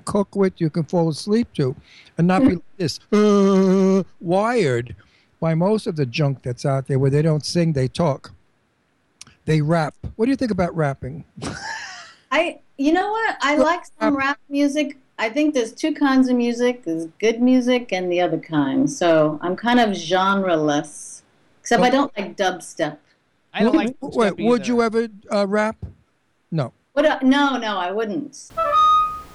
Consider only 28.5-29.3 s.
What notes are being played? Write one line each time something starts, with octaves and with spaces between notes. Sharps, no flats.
E5
D5
D#6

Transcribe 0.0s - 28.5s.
cook with, you can fall asleep to, and not be like this uh, wired by most of the junk that's out there where they don't sing, they talk. They rap. What do you think about rapping? I, you know what? I like some rap music. I think there's two kinds of music. There's good music and the other kind. So I'm kind of genre-less. Except I don't like dubstep. I don't like Wait, would you ever uh, rap? No. What? uh, no, no, I wouldn't.